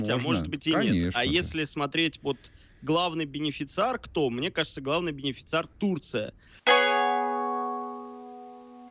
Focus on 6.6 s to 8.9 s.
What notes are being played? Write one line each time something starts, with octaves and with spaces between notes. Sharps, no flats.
B3 G#4 C#5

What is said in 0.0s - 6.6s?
быть, а может быть и Конечно. нет. А если смотреть вот главный бенефициар кто? Мне кажется, главный бенефициар Турция.